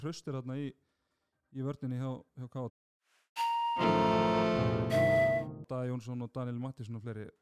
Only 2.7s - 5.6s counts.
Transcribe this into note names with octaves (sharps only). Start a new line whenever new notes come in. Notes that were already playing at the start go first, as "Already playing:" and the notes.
A#5
A1 F#2 D#3 F3 A3
A1 E2 B2
G1 C2 D#3 E5